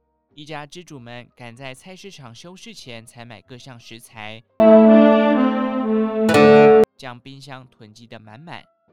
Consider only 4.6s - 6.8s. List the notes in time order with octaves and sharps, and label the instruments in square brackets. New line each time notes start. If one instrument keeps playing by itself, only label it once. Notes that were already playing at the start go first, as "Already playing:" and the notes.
Already playing: [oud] A3 [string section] E4
[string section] D4
C4
A3
[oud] E3
[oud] D3 [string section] A3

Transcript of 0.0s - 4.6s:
一家之主们赶在菜市场休市前采买各项食材，